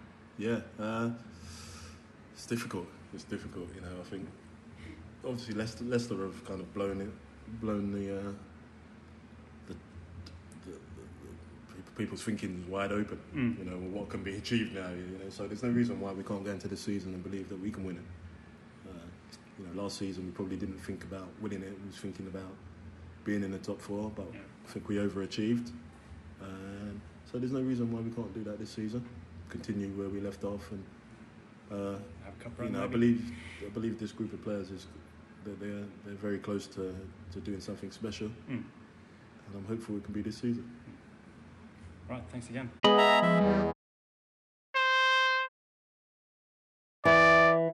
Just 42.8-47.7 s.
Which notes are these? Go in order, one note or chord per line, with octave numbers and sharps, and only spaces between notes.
G#3 B3 G#4 D#5 B5
E5 A#5
F3 E5
E2 G3
C5
E3 D5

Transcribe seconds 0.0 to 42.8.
Yeah, uh, it's difficult. It's difficult. You know, I think obviously Leicester, Leicester have kind of blown it, blown the uh, the, the, the, the people's thinking is wide open. Mm. You know, what can be achieved now. You know, so there's no reason why we can't go into the season and believe that we can win it. Uh, you know, last season we probably didn't think about winning it. We was thinking about being in the top four, but Yeah. I think we overachieved. Um, so there's no reason why we can't do that this season. Continue where we left off, and uh, Have a cup you know, I believe I believe this group of players is that they're they're very close to, to doing something special, Mm. and I'm hopeful we can be this season. Right. Thanks again.